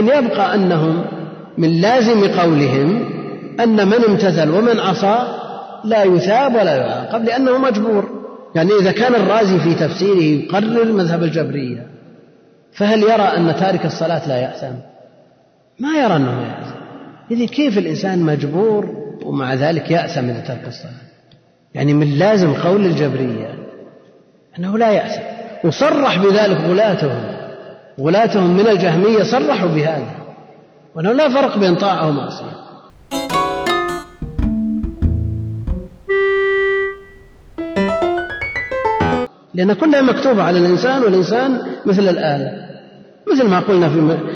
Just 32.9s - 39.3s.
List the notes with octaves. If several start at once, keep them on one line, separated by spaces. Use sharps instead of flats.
C#4 E4 C5
C2 D3 B4 C#5
F4 D#6
D4
D#3
A3 D4
E4
E2 A2
F3 F#3
G4
E4
G3
E5
F4
F#6
G#6
C#7
B6
C5
A4
E2
B3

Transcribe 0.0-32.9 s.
يبقى أنهم من لازم قولهم أن من امتثل ومن عصى لا يثاب ولا يعاقب لأنه مجبور. يعني إذا كان الرازي في تفسيره يقرر مذهب الجبرية فهل يرى أن تارك الصلاة لا يأثم؟ ما يرى أنه يأثم. إذا كيف الإنسان مجبور ومع ذلك يأثم إذا ترك الصلاة؟ يعني من لازم قول الجبرية أنه لا يأثم. وصرح بذلك غلاتهم. غلاتهم من الجهمية صرحوا بهذا. وأنه لا فرق بين طاعة ومعصية.